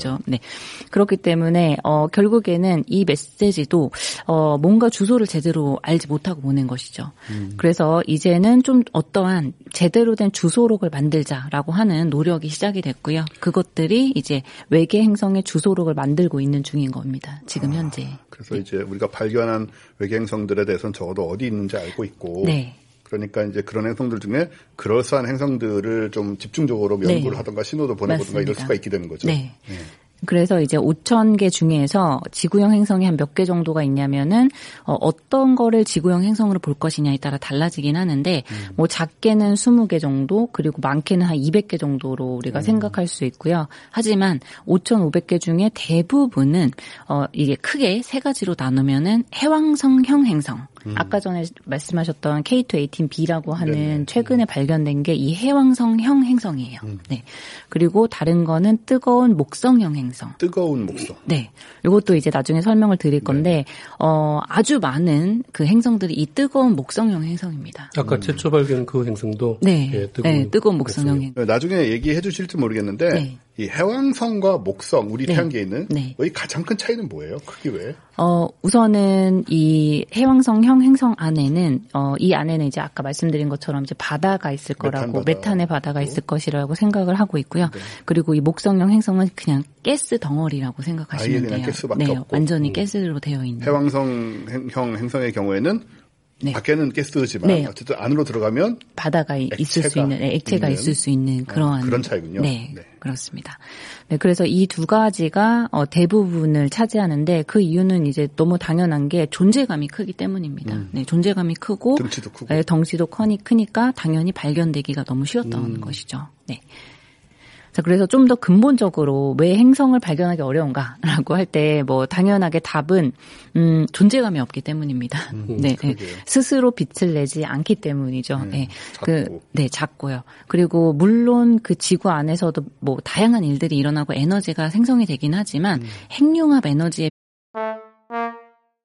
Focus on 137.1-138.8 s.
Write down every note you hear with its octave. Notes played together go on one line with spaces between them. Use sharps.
A3
A#3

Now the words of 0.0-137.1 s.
있죠. 네. 그렇기 때문에 어 결국에는 이 메시지도 어 뭔가 주소를 제대로 알지 못하고 보낸 것이죠. 음. 그래서 이제는 좀 어떠한 제대로 된 주소록을 만들자라고 하는 노력이 시작이 됐고요. 그것들이 이제 외계 행성의 주소록을 만들고 있는 중인 겁니다. 지금 현재. 그래서 이제 우리가 발견한 외계 행성들에 대해서는 적어도 어디 있는지 알고 있고. 네. 그러니까 이제 그런 행성들 중에 그럴싸한 행성들을 좀 집중적으로 네. 연구를 하던가 신호도 보내보던가 이럴. 수가 있게 되는 거죠. 네. 그래서 이제 5천 개 중에서 지구형 행성이 한 몇 개 정도가 있냐면은 어, 떤 거를 지구형 행성으로 볼 것이냐에 따라 달라지긴 하는데 뭐 작게는 20개 정도 그리고 많게는 한 200개 정도로 우리가 생각할 수 있고요. 하지만 5,500개 중에 대부분은 어 이게 크게 세 가지로 나누면은 해왕성형 행성. 아까 전에 말씀하셨던 K218b라고 하는 네네. 최근에 발견된 게 이 해왕성형 행성이에요. 네. 그리고 다른 거는 뜨거운 목성형 행성. 뜨거운 목성. 네. 이것도 이제 나중에 설명을 네. 드릴 건데, 어, 아주 많은 그 행성들이 이 뜨거운 목성형 행성입니다. 아까 최초 발견 그 행성도 네. 예, 뜨거운, 네, 뜨거운 목성형. 행성. 나중에 얘기해 주실지 모르겠는데 네. 이 해왕성과 목성, 우리 네. 태양계에 있는 네. 가장 큰 차이는 뭐예요? 크기 왜? 어, 우선은 이 해왕성 형 행성 안에는 어, 이 안에는 이제 아까 말씀드린 것처럼 이제 바다가 있을 거라고 메탄 바다. 메탄의 바다가 있을 것이라고 생각을 하고 있고요. 그리고 이 목성형 행성은 그냥 가스 덩어리라고 생각하시면 돼요. 네, 없고. 완전히 음. 가스로 되어 있는. 해왕성형 행성의 경우에는 네. 밖에는 가스지만 네. 어쨌든 안으로 들어가면 바다가 이- 있을 수 있는 네, 액체가 있는? 있을 수 있는 그러한 그런 차이군요. 네, 네. 그렇습니다. 네, 그래서 이 두 가지가 어, 대부분을 차지하는데 그 이유는 이제 너무 당연한 게 존재감이 크기 때문입니다. 네, 존재감이 크고 음. 덩치도 크고. 네, 덩치도 커니 크니까 당연히 발견되기가 너무 쉬웠던 음. 것이죠. 네. 자, 그래서 좀 더 근본적으로 왜 행성을 발견하기 어려운가라고 할 때 뭐 당연하게 답은 음 존재감이 없기 때문입니다. 네, 네. 그러게요. 스스로 빛을 내지 않기 때문이죠. 음, 네. 작고. 그 네, 작고요. 그리고 물론 그 지구 안에서도 뭐 다양한 일들이 일어나고 에너지가 생성이 되긴 하지만 핵융합 에너지에